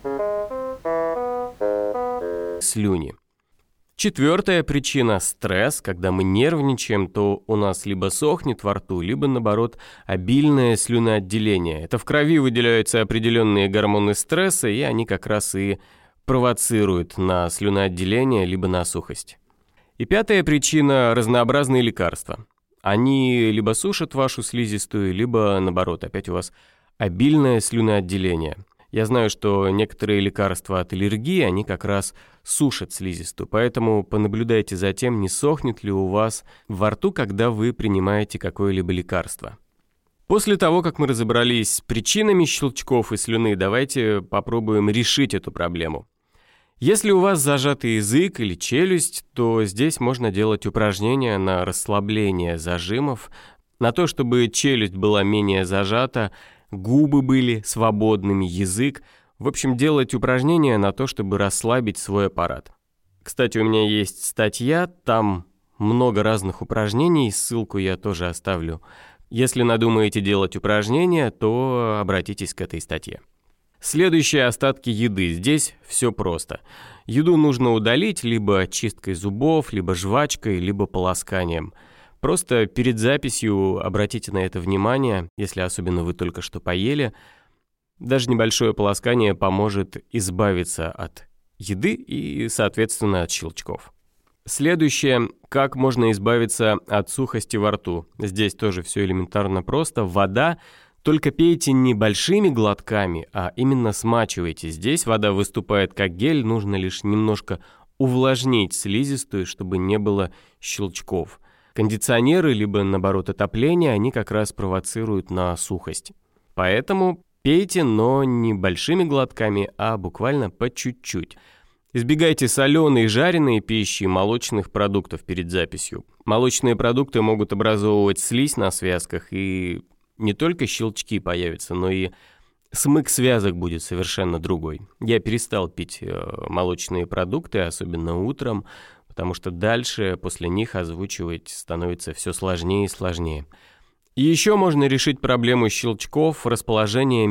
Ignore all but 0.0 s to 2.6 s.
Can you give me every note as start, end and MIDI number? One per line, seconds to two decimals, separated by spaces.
0.04 0.18 49
0.19 0.43 56
0.51 0.72 60
0.85 1.11 52
1.16 1.45 59
1.61 1.91 44
1.94 2.16 59
2.21 2.59 41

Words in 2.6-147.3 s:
слюни. Четвертая причина– стресс. Когда мы нервничаем, то у нас либо сохнет во рту, либо, наоборот, обильное слюноотделение. Это в крови выделяются определенные гормоны стресса, и они как раз и провоцируют на слюноотделение, либо на сухость. И пятая причина– разнообразные лекарства. Они либо сушат вашу слизистую, либо, наоборот, опять у вас обильное слюноотделение– я знаю, что некоторые лекарства от аллергии, они как раз сушат слизистую, поэтому понаблюдайте за тем, не сохнет ли у вас во рту, когда вы принимаете какое-либо лекарство. После того, как мы разобрались с причинами щелчков и слюны, давайте попробуем решить эту проблему. Если у вас зажатый язык или челюсть, то здесь можно делать упражнения на расслабление зажимов, на то, чтобы челюсть была менее зажата, губы были свободными, язык. В общем, делать упражнения на то, чтобы расслабить свой аппарат. Кстати, у меня есть статья, там много разных упражнений, ссылку я тоже оставлю. Если надумаете делать упражнения, то обратитесь к этой статье. Следующие остатки еды. Здесь все просто. Еду нужно удалить либо чисткой зубов, либо жвачкой, либо полосканием– Просто перед записью обратите на это внимание, если особенно вы только что поели. Даже небольшое полоскание поможет избавиться от еды и, соответственно, от щелчков. Следующее, как можно избавиться от сухости во рту. Здесь тоже все элементарно просто. Вода, только пейте не большими глотками, а именно смачивайте. Здесь вода выступает как гель, нужно лишь немножко увлажнить слизистую, чтобы не было щелчков. Кондиционеры, либо наоборот отопление, они как раз провоцируют на сухость. Поэтому пейте, но не большими глотками, а буквально по чуть-чуть. Избегайте соленой и жареной пищи и молочных продуктов перед записью. Молочные продукты могут образовывать слизь на связках, и не только щелчки появятся, но и смык связок будет совершенно другой. Я перестал пить э, молочные продукты, особенно утром, потому что дальше после них озвучивать становится все сложнее и сложнее. И еще можно решить проблему щелчков расположением